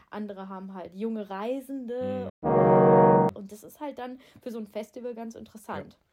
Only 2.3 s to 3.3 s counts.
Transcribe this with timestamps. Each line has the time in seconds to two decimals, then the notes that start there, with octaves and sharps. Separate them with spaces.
2.44 C#2 D#3 F#3 A#3